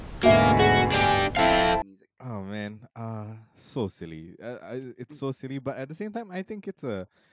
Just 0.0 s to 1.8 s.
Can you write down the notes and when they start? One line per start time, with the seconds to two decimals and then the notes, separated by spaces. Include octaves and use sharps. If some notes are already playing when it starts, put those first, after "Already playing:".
0.23 D2 G#2 B2 A#3 F#4 E5 G#5
0.59 F#4 G#4
0.92 D4 G4
1.37 C4 E4 A4 F5 A5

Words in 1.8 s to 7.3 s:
Music? Oh man, uh so silly. Uh, it's so silly, but at the same time, I think it's a